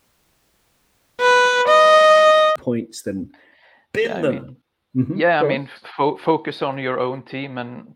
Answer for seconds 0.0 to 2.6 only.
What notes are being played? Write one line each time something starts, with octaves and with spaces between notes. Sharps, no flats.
B4
D#5